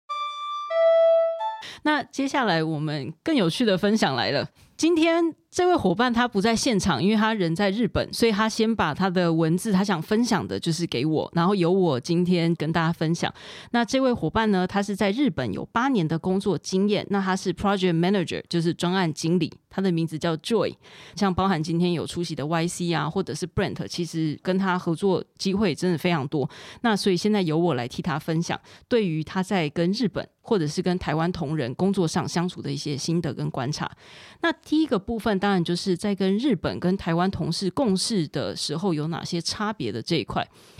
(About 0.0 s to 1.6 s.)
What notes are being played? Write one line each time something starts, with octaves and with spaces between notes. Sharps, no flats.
D6
E5
A5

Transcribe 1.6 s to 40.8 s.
那接下来我们更有趣的分享来了。今天这位伙伴他不在现场，因为他人在日本，所以他先把他的文字他想分享的就是给我，然后由我今天跟大家分享。那这位伙伴呢，他是在日本有八年的工作经验，那他是 project manager，就是专案经理，他的名字叫 Joy。像包含今天有出席的 YC 啊，或者是 Brent，其实跟他合作机会真的非常多。那所以现在由我来替他分享，对于他在跟日本或者是跟台湾同仁工作上相处的一些心得跟观察。那第一个部分当然就是在跟日本跟台湾同事共事的时候有哪些差别的这一块。